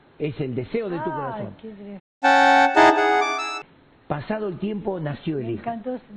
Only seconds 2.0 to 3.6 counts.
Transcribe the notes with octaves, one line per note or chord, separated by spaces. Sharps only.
C#4 F#5 G5 A5
D#4 E4 G#4 D#5 F#5 A5
G#4 F#5
D6
E6